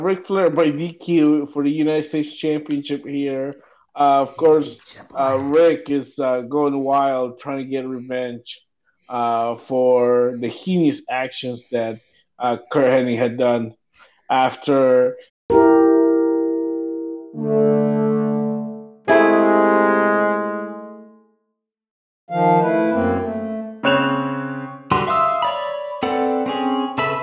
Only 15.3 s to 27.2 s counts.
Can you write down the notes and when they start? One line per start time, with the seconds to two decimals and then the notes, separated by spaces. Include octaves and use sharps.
15.50 E4 G4 A#4
17.35 D3 A3
19.08 C3 G#3 A3 E4 G#4
22.30 D#3 F3 F5
22.62 A3 E4 B4
22.92 F#2 A#3 C4
23.20 A3
23.83 C#3 C4 C#5 F#6 E7 F7
24.91 D3 G3 F#4 B4 C6
25.07 E5 F5 C6 D#6 E6
25.42 C#5 D5 B5
26.03 C4 A4 B4 D5 F#5
26.46 C4 C#4 G#4
26.98 C#3 A4 B4 E5 B5